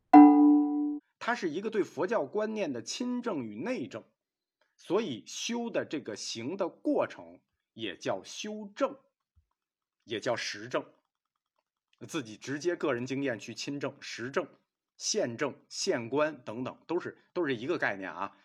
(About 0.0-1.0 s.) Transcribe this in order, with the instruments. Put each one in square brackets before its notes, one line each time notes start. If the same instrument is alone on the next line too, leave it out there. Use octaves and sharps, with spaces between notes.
[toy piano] D4 A4 F#5 B5